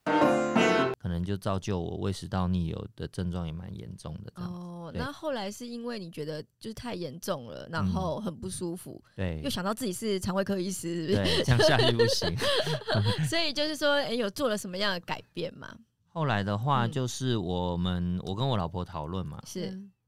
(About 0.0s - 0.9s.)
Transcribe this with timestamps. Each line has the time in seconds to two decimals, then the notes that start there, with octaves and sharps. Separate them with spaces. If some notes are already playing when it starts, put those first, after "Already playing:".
0.06 G2 D#3
0.21 D2 C4 F4 D5
0.56 F#2 D#3 F3 A3 B3
0.78 C3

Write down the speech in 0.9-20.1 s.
可能就造就我胃食道逆流的症状也蛮严重的。哦，那后来是因为你觉得就是太严重了，然后很不舒服，对又想到自己是肠胃科医师，对，这样下去不行。所以就是说，哎、有做了什么样的改变吗？后来的话，嗯就是我们我跟我老婆讨论嘛，是，嗯